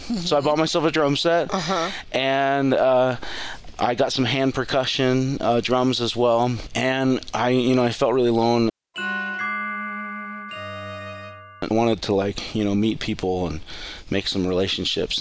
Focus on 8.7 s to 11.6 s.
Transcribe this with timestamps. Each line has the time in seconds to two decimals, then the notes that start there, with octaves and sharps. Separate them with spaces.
8.96 G3 F4 F#4 F#6 E7 F#7
9.39 G#3 D6 G#6 C7
10.51 G2 D#5 F7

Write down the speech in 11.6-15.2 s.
I wanted to like, you know, meet people and make some relationships.